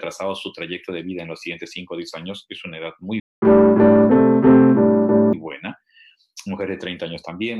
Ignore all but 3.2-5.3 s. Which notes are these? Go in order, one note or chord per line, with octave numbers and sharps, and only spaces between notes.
A2 G3 D4
A2 G3 D4
C3 A3 C4
C3 A3 C4
A2 G3 D4
A2 G3 D4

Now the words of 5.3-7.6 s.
buena. Mujeres de 30 años también,